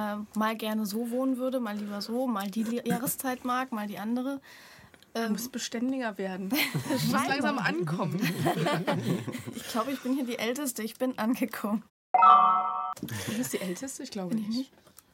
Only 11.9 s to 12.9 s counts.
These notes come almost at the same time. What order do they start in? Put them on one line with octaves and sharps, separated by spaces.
F#5 A#5 E6 D6 C#6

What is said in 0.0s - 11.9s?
mal gerne so wohnen würde, mal lieber so, mal die Jahreszeit mag, mal die andere. Du musst beständiger werden. Du musst langsam ankommen. Ich glaube, ich bin hier die Älteste. Ich bin angekommen.